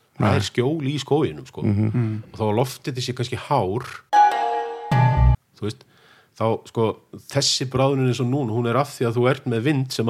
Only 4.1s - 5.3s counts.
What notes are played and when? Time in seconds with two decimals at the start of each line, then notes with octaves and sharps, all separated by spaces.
4.13 G4 F#5 G#5
4.31 A#3
4.91 B2 G#3 D4
5.17 B1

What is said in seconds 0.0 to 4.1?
það er skjól í skóginum, sko, og þá loftið þessi kannski hár,